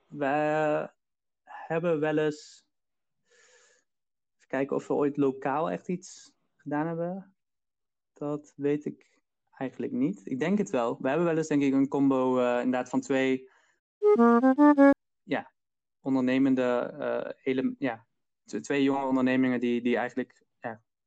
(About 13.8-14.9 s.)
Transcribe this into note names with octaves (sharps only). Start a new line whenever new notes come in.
G#4
A#3
C4
D4
C#4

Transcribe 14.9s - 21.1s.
ja, ondernemende. hele, ja, twee jonge ondernemingen die, die eigenlijk ja,